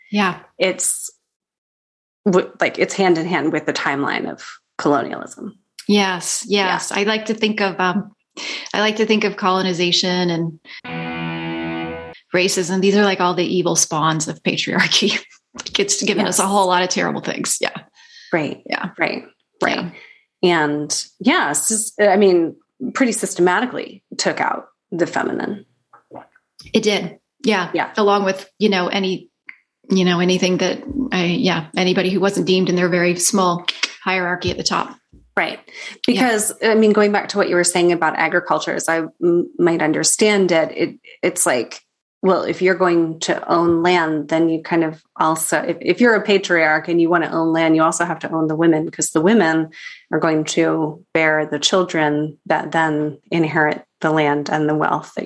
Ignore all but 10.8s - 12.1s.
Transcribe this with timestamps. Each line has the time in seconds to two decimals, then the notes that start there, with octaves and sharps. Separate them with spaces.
10.85 E3 B3